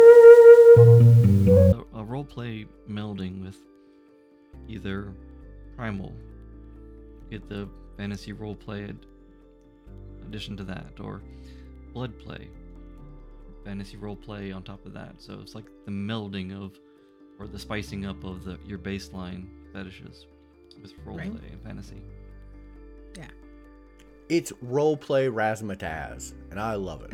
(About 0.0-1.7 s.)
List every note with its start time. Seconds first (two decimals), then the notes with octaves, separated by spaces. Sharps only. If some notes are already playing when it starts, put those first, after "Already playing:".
Already playing: A#4
0.76 A#2
1.00 A#2
1.24 G2
1.47 F#2 B4
1.57 C#5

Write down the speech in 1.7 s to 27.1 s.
a role play melding with either primal, get the fantasy role play ad- addition to that, or blood play, fantasy role play on top of that. So it's like the melding of, or the spicing up of the your baseline fetishes with role Right. play and fantasy. Yeah. It's role play razzmatazz, and I love it.